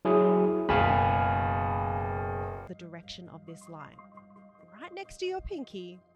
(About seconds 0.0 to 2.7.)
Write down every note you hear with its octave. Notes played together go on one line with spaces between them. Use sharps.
F#3 E4 G#4
F#1 B2 F5 G#5 B5